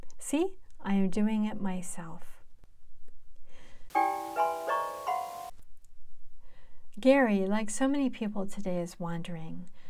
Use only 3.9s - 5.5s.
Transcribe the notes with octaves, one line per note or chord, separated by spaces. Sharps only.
E4 G4 D5 G5 G#5 D#6
B4 E5 G#5 B5 C6
A4 C5 D5 D#5 A#5 C#6
F5 F#5 B5 C6